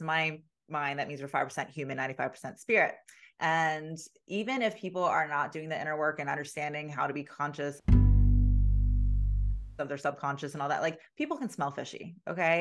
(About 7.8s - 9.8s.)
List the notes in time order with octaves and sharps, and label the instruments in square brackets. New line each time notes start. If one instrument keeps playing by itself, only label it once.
[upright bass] G1 B3